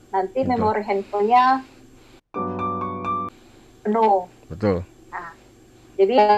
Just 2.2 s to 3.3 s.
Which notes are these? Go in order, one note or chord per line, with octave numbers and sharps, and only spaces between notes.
G2 F#3 B3 D4 D6
D6
C#6
D6